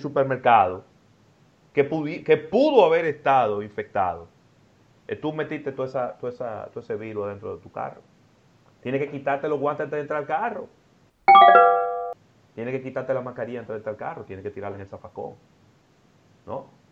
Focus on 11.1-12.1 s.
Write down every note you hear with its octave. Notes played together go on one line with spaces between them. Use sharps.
G5
D6
F5
D5
B4